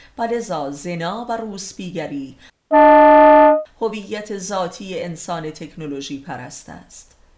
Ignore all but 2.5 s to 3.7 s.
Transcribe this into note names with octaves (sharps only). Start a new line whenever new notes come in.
D4 D#5